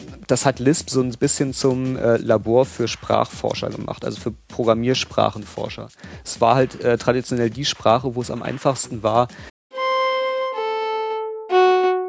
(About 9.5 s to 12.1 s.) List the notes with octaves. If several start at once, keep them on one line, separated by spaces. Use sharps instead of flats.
C5 C6
A4
F#4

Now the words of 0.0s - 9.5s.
das hat Lisp so ein bisschen zum äh, Labor für Sprachforscher gemacht, also für Programmiersprachenforscher. Es war halt äh, traditionell die Sprache, wo es am einfachsten war,